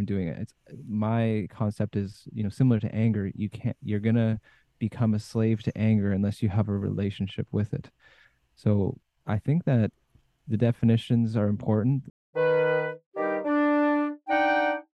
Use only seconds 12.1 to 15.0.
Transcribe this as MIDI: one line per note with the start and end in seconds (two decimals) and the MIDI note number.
12.35 12.89 51
12.35 12.89 71
13.16 13.38 43
13.16 13.38 51
13.16 13.38 55
13.16 13.38 63
13.16 13.38 67
13.45 14.08 62
14.29 14.73 62
14.29 14.73 63
14.29 14.73 78
14.29 14.73 79